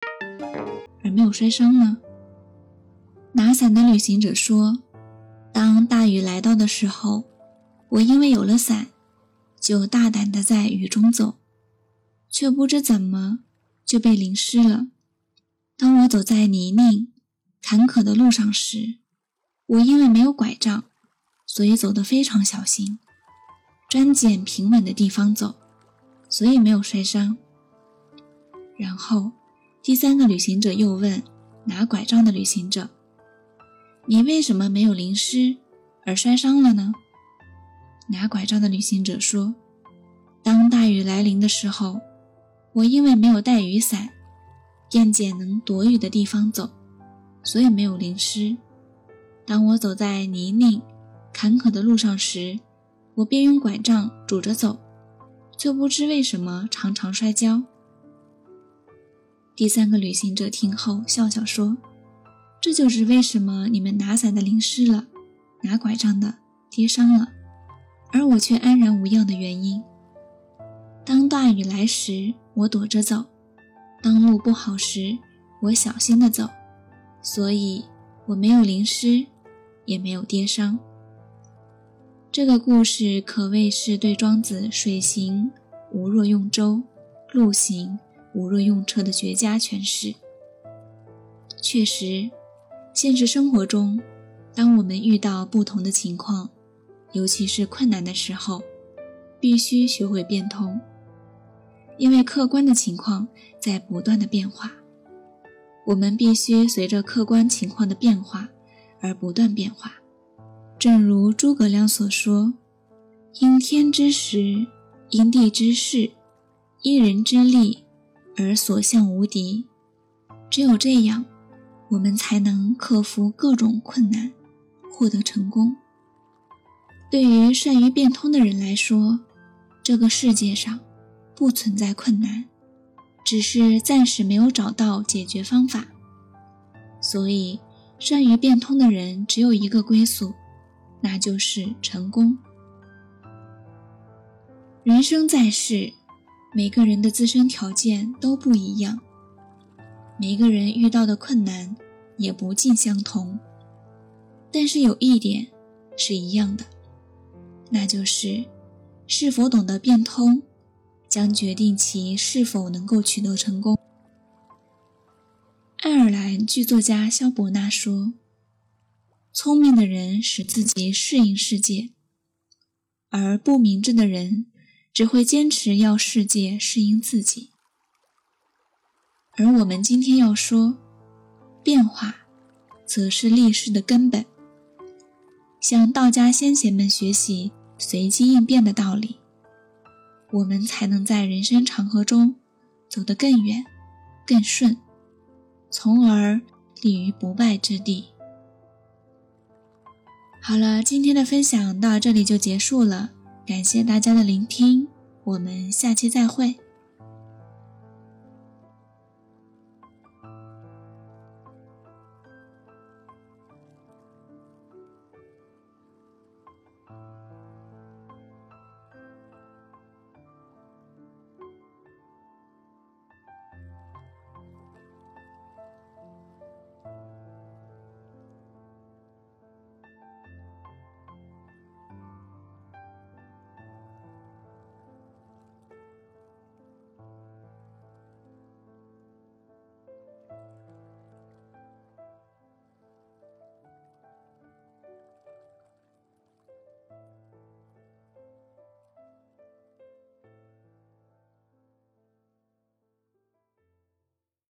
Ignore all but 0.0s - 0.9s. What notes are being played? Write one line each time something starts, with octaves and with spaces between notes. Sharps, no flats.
A#4 D#5
G3 A5
D4 F5 G#5
D2 G#2
G#4 A#4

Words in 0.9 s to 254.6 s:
而没有摔伤呢？”拿伞的旅行者说：“当大雨来到的时候，我因为有了伞。”就大胆地在雨中走，却不知怎么就被淋湿了。当我走在泥泞、坎坷的路上时，我因为没有拐杖，所以走得非常小心，专拣平稳的地方走，所以没有摔伤。然后，第三个旅行者又问拿拐杖的旅行者：“你为什么没有淋湿而摔伤了呢？”拿拐杖的旅行者说：“当大雨来临的时候，我因为没有带雨伞，便捡能躲雨的地方走，所以没有淋湿。当我走在泥泞、坎坷的路上时，我便用拐杖拄着走，却不知为什么常常摔跤。”第三个旅行者听后笑笑说：“这就是为什么你们拿伞的淋湿了，拿拐杖的跌伤了。”而我却安然无恙的原因。当大雨来时，我躲着走；当路不好时，我小心的走，所以我没有淋湿，也没有跌伤。这个故事可谓是对庄子“水行无若用舟，路行无若用车”的绝佳诠释。确实，现实生活中，当我们遇到不同的情况，尤其是困难的时候，必须学会变通，因为客观的情况在不断的变化，我们必须随着客观情况的变化而不断变化。正如诸葛亮所说：“因天之时，因地之势，因人之力，而所向无敌。”只有这样，我们才能克服各种困难，获得成功。对于善于变通的人来说，这个世界上不存在困难，只是暂时没有找到解决方法。所以，善于变通的人只有一个归宿，那就是成功。人生在世，每个人的自身条件都不一样，每个人遇到的困难也不尽相同，但是有一点是一样的。那就是，是否懂得变通，将决定其是否能够取得成功。爱尔兰剧作家肖伯纳说：“聪明的人使自己适应世界，而不明智的人只会坚持要世界适应自己。”而我们今天要说，变化，则是历史的根本。向道家先贤们学习随机应变的道理，我们才能在人生长河中走得更远、更顺，从而立于不败之地。好了，今天的分享到这里就结束了，感谢大家的聆听，我们下期再会。